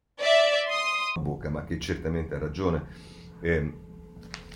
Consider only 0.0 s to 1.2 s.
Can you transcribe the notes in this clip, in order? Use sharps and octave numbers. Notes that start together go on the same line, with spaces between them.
D5 E5
C6 D#6